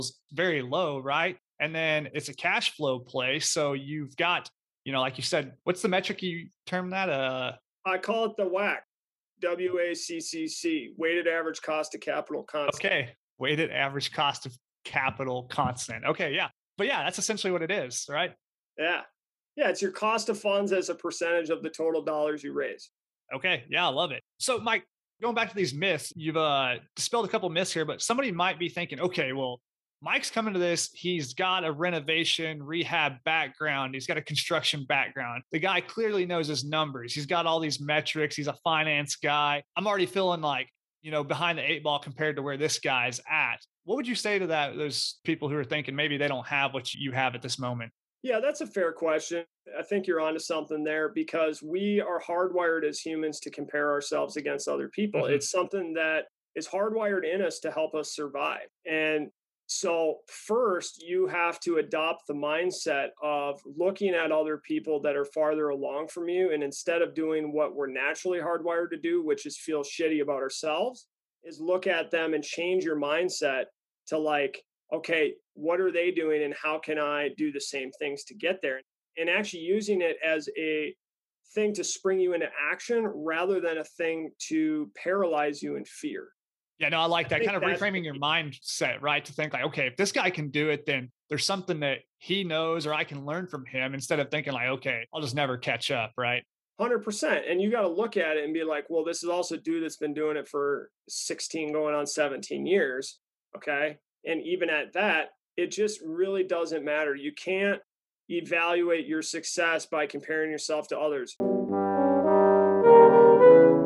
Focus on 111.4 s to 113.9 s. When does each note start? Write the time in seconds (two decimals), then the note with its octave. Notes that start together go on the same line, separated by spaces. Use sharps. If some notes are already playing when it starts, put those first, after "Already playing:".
Already playing: B1 B2 G3
111.67 G2 G3
111.96 C#4
112.24 G2 G3 D#4
112.82 D#2 C#3 G3 A#4
113.11 A#4
113.40 E2 C#3 E3 B4